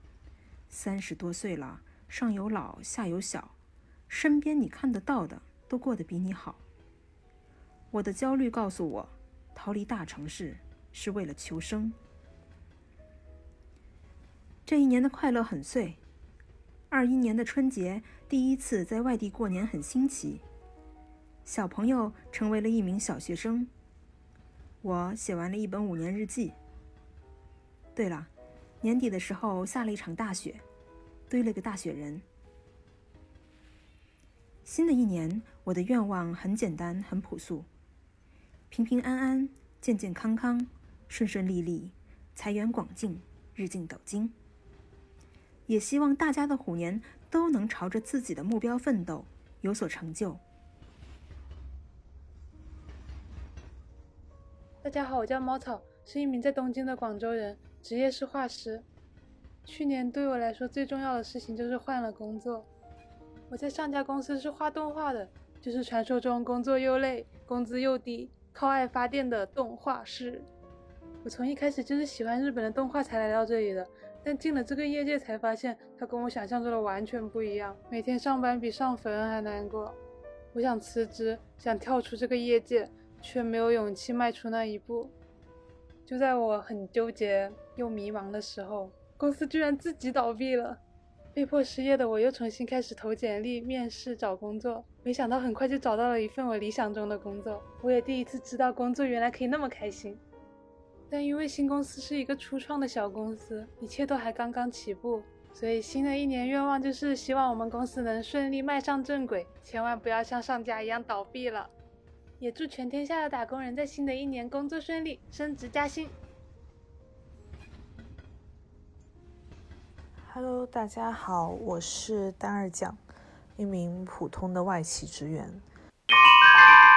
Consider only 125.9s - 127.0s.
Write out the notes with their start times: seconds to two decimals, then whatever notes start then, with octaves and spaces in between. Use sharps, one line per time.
126.09 C6 D6 A#6 C#7 D#7 G7
126.24 B5 E7 F#7
126.42 G6 G#6
126.54 A5 C6 D6 G6 A6 C7
126.67 B5 D7
126.83 C7